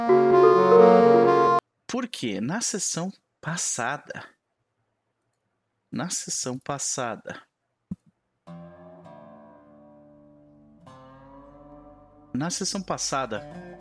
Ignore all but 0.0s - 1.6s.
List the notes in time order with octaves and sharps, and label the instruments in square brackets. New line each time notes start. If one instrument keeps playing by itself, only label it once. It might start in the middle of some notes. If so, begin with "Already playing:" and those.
Already playing: [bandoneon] A#3
[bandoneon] C#3 [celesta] F#4
[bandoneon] F4
[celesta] A4
[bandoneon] F#3
[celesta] A#4
[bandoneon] A#3 [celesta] A4
[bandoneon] C#3
[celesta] F4
[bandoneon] F4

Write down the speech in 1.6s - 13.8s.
Porque na sessão passada. Na sessão passada. Na sessão passada,